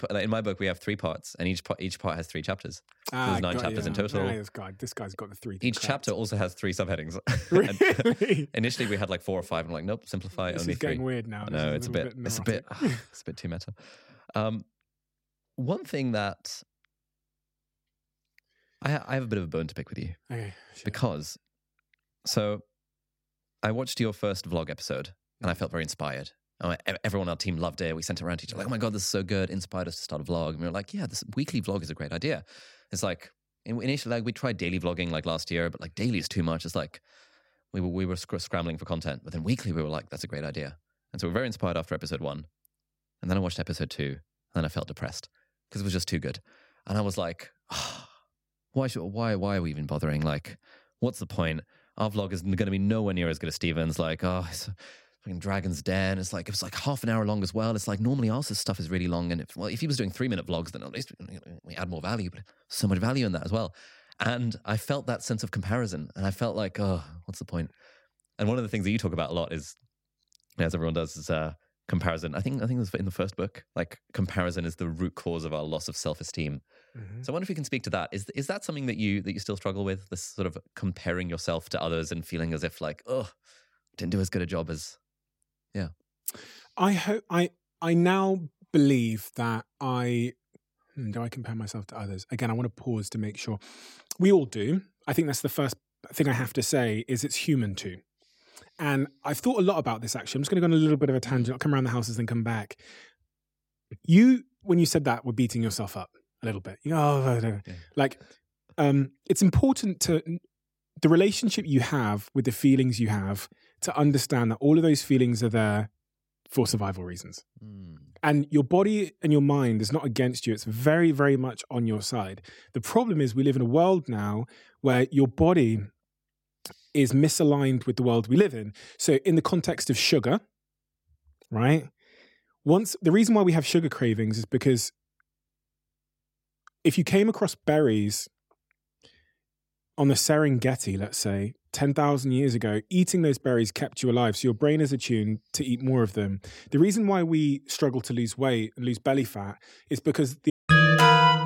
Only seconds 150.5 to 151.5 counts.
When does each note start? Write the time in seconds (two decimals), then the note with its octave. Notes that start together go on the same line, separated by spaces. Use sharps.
150.69 D#3 E3 D5 D#6 G#6
150.98 A#4 B4 F5 B5